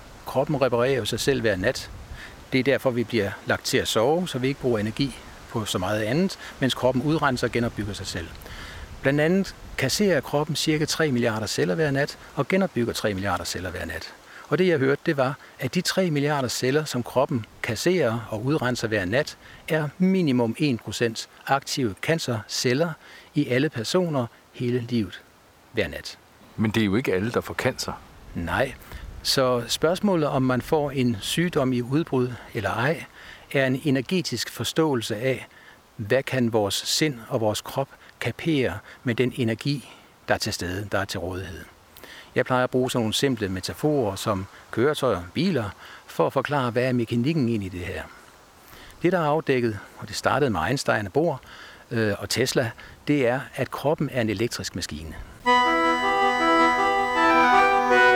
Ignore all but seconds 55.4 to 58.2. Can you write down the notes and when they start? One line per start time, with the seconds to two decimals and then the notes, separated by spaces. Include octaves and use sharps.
55.46 B3 B5
55.65 E4
55.84 B3
56.03 G4
56.21 B3
56.40 E4
56.59 B3
56.78 G4
56.97 B3
57.15 E4 A5
57.29 B3 G5
57.43 F#5
57.52 G4
57.57 G5
57.71 B3
57.90 F#4 B4